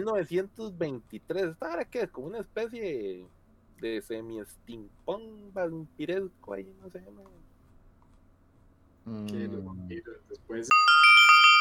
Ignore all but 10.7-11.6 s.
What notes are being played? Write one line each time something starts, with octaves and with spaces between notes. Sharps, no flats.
D#6
F6
D7
G7
D#6
D#6